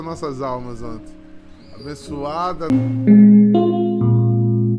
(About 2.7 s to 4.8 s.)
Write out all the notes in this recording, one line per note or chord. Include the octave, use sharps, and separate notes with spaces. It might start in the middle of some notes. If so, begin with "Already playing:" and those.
Already playing: A#2 C4
G#3
F4
A#2